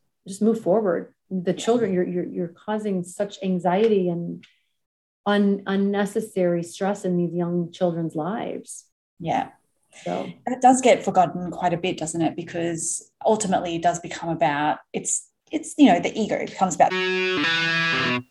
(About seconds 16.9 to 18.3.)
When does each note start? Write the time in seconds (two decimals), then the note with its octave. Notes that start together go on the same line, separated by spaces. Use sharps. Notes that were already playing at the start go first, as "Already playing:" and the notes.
Already playing: F#3
17.37 D3
17.44 E3
17.93 C3
18.05 B2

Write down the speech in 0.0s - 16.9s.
just move forward. The children, you're you're you're causing such anxiety and un, unnecessary stress in these young children's lives. Yeah. So that does get forgotten quite a bit, doesn't it? Because ultimately it does become about it's it's you know the ego it becomes about